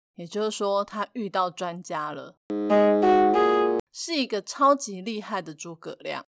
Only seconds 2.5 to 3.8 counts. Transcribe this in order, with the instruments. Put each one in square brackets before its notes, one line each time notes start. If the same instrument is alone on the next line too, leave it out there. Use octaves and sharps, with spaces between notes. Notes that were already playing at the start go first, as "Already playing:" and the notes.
Already playing: [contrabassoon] G#2
[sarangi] G#3
F#4
[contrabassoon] A#2 [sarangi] G#4